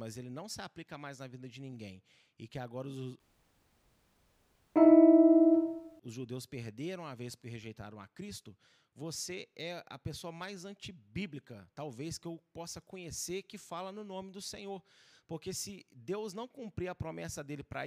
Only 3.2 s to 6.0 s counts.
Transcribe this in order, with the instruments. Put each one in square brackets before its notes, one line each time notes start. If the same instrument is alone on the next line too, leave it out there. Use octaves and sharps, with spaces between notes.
[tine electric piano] D#4 E4 E5